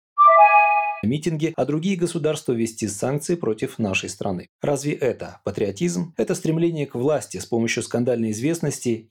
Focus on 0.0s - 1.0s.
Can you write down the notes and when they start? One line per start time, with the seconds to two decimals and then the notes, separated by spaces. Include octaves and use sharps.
0.18 D6
0.28 E5
0.37 G#5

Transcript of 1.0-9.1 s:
митинги, а другие государства ввести санкции против нашей страны. Разве это патриотизм? Это стремление к власти с помощью скандальной известности